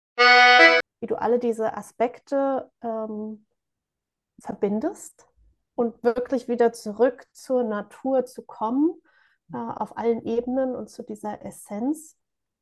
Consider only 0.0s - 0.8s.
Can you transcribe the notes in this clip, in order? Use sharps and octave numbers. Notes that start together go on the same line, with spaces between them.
B3
E4